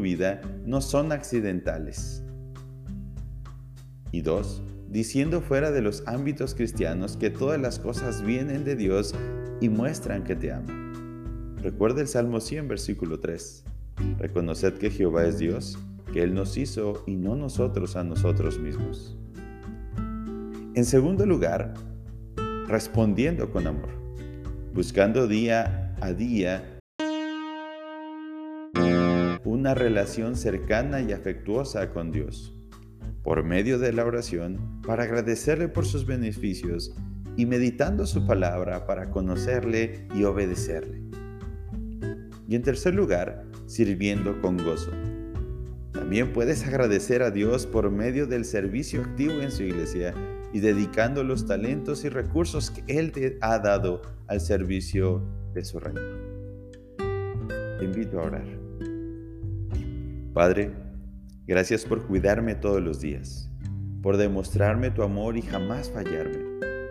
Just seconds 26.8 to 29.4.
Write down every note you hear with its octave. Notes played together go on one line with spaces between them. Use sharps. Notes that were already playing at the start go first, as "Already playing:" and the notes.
D#4
F2 A#2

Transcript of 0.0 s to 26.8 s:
vida no son accidentales. Y dos, diciendo fuera de los ámbitos cristianos que todas las cosas vienen de Dios y muestran que te ama. Recuerda el Salmo 100, versículo 3. Reconoced que Jehová es Dios, que Él nos hizo y no nosotros a nosotros mismos. En segundo lugar, respondiendo con amor, buscando día a día